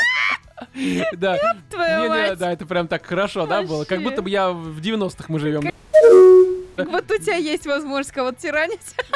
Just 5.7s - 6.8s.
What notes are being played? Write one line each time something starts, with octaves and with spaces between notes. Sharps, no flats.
D#5
A#4
F#4